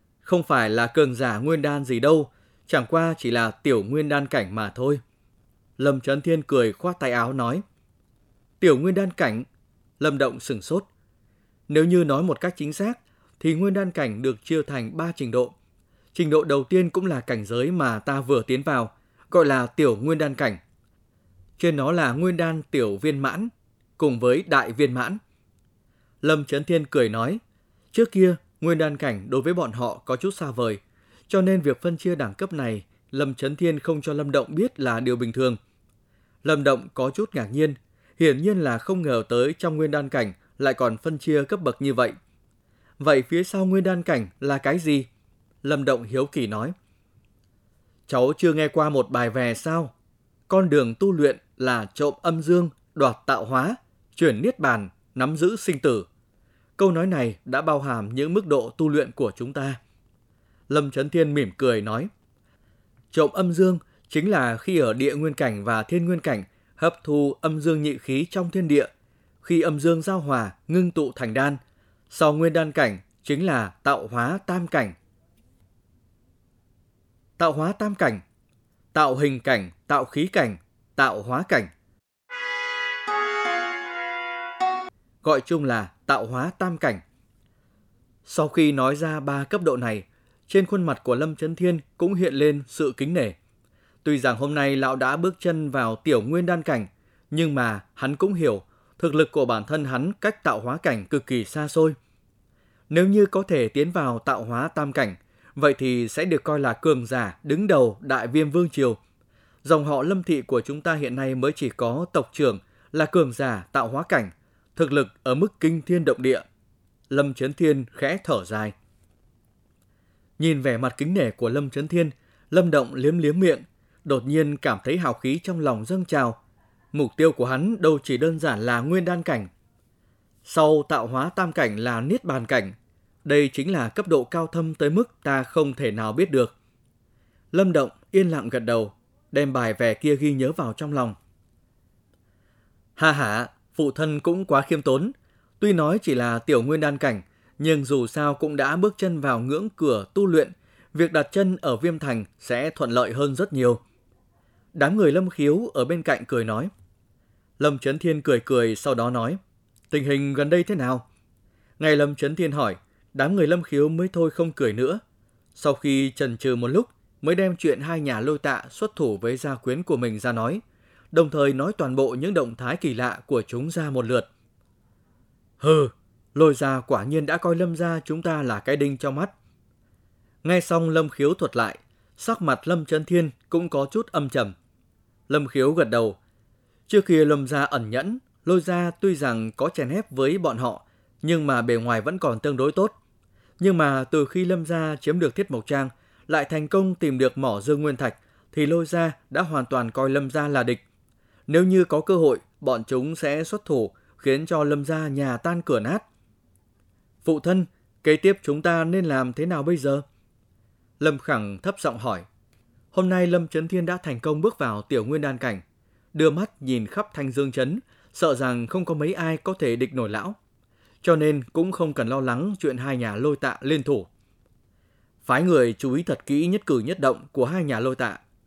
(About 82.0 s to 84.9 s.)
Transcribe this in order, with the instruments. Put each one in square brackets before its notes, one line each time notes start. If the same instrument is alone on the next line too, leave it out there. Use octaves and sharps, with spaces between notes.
[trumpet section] C#4 G#4 B4
[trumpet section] F#4 C#5 F5 [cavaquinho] G#4
[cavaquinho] F4
[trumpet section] C#4 F#4 B4 F5
[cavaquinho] F#4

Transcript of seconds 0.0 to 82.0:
không phải là cường giả nguyên đan gì đâu, chẳng qua chỉ là tiểu nguyên đan cảnh mà thôi. Lâm Trấn Thiên cười khoát tay áo nói. Tiểu nguyên đan cảnh, Lâm Động sừng sốt. Nếu như nói một cách chính xác, thì nguyên đan cảnh được chia thành 3 trình độ. Trình độ đầu tiên cũng là cảnh giới mà ta vừa tiến vào, gọi là tiểu nguyên đan cảnh. Trên nó là nguyên đan tiểu viên mãn, cùng với đại viên mãn. Lâm Trấn Thiên cười nói, trước kia nguyên đan cảnh đối với bọn họ có chút xa vời, cho nên việc phân chia đẳng cấp này Lâm Trấn Thiên không cho Lâm Động biết là điều bình thường. Lâm Động có chút ngạc nhiên, hiển nhiên là không ngờ tới trong nguyên đan cảnh lại còn phân chia cấp bậc như vậy. Vậy phía sau nguyên đan cảnh là cái gì? Lâm Động hiếu kỳ nói. Cháu chưa nghe qua một bài về sao? Con đường tu luyện là trộm âm dương, đoạt tạo hóa, chuyển niết bàn, nắm giữ sinh tử. Câu nói này đã bao hàm những mức độ tu luyện của chúng ta. Lâm Trấn Thiên mỉm cười nói, trộm âm dương chính là khi ở địa nguyên cảnh và thiên nguyên cảnh hấp thu âm dương nhị khí trong thiên địa. Khi âm dương giao hòa, ngưng tụ thành đan. Sau nguyên đan cảnh chính là tạo hóa tam cảnh. Tạo hóa tam cảnh, tạo hình cảnh, tạo khí cảnh, tạo hóa cảnh,